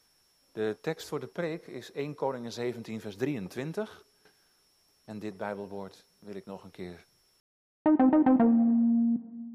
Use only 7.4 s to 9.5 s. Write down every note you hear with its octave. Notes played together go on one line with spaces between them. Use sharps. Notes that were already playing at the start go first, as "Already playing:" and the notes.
D#4
C4
D#4
C4
A#3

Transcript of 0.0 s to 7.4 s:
De tekst voor de preek is 1 Koningen 17, vers 23. En dit Bijbelwoord wil ik nog een keer